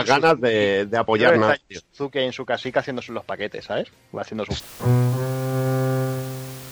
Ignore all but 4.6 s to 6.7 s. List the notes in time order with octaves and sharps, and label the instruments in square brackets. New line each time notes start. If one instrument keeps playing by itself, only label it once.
[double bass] B2
C3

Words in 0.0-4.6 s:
las ganas de, de apoyar tío. Yusuke en su casica haciéndose los paquetes, ¿sabes? Va haciendo sus